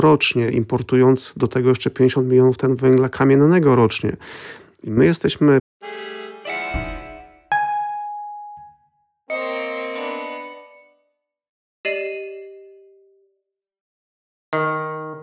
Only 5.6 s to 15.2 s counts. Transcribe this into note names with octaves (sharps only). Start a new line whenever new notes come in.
G3 A3 G#4
F3 G#3 E4 D5 E5 F#5
D#4
G#5
A#3 C4 C5 C#5 D#5 C#7
B3 D4
G4 D5 D#5 C7 D#7 F#7
D#3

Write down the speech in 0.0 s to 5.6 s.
rocznie, importując do tego jeszcze 50 milionów ton węgla kamiennego rocznie. I my jesteśmy